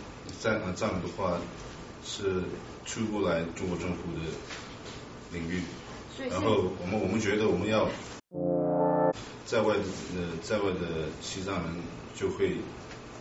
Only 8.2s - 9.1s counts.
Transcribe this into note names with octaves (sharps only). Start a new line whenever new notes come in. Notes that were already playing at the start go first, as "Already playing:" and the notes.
F2 D3 F3
A4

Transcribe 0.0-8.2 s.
在啊，藏人的话是出不来中国政府的领域，然后我们我们觉得我们要